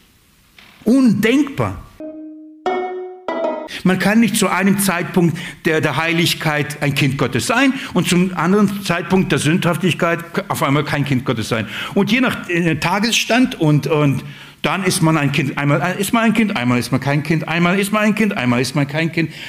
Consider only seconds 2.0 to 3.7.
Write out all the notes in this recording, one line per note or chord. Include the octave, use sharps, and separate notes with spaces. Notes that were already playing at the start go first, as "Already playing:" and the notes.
Already playing: D#4
F#4
E4
D#4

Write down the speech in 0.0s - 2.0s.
Undenkbar.